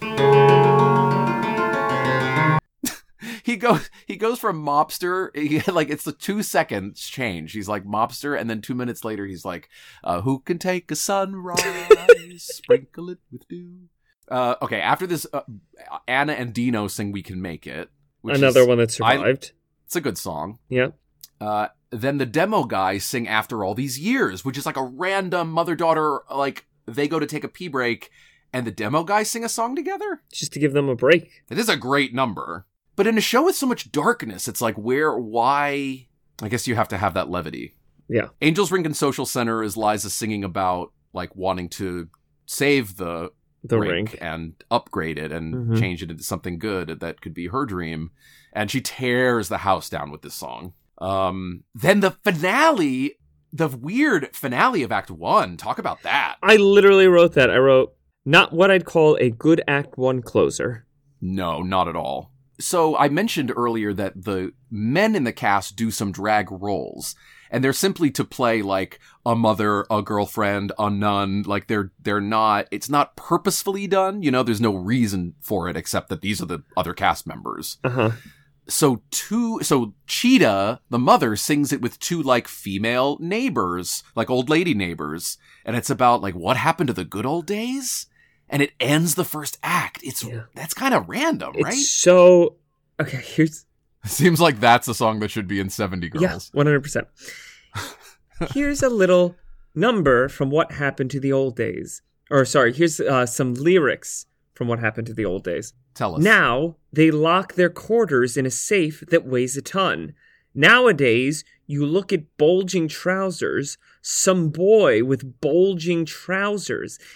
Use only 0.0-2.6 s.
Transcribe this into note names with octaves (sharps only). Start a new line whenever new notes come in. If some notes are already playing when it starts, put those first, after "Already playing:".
A3
C#3
A3
F#3
A#3
A#3
A#3
G3
F4
A3
F4
C#4
C3
C3
C3
D#3